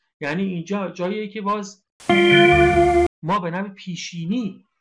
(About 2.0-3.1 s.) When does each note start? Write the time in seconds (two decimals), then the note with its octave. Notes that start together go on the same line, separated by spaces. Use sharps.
2.09 G3 F4
2.31 D3
2.52 D2
2.73 D2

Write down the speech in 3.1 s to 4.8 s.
ما به نام پیشینی